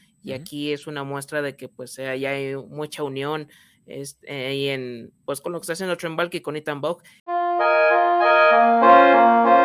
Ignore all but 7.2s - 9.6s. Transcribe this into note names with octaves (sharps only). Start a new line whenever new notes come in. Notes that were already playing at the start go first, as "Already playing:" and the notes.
F4
A#4 D#5 G#5
F4
A#4 D#5 G#5
A#3
C#4 F4 C5
A#3
C#4 F4 C5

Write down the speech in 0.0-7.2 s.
Y aquí es una muestra de que, pues, ya hay mucha unión, este, y en, pues con lo que está haciendo Trent Balky con Ethan Buck